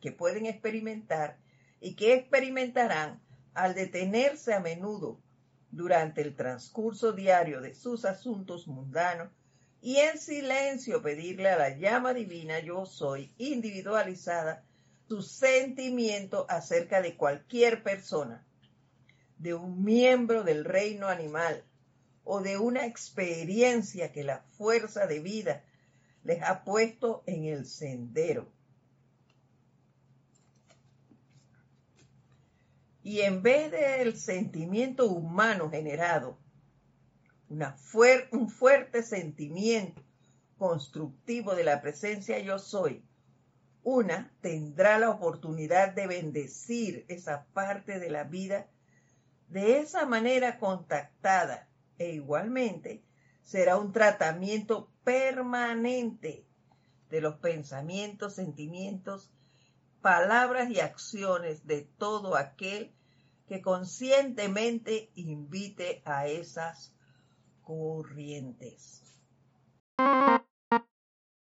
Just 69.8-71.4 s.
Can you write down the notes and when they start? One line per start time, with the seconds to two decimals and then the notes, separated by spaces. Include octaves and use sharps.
69.99 C4
70.06 C#4
70.13 C4
70.21 C#4
70.27 A#3 C4
70.72 A#3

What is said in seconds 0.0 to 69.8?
que pueden experimentar y que experimentarán al detenerse a menudo durante el transcurso diario de sus asuntos mundanos y en silencio pedirle a la llama divina yo soy individualizada tu sentimiento acerca de cualquier persona, de un miembro del reino animal o de una experiencia que la fuerza de vida les ha puesto en el sendero. Y en vez del sentimiento humano generado un fuerte sentimiento constructivo de la presencia yo soy, una tendrá la oportunidad de bendecir esa parte de la vida de esa manera contactada e igualmente será un tratamiento permanente de los pensamientos, sentimientos, palabras y acciones de todo aquel que conscientemente invite a esas corrientes.